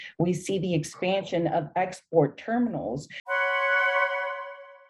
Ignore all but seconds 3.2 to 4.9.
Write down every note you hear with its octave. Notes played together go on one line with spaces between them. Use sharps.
C#5 F#5 B5 C6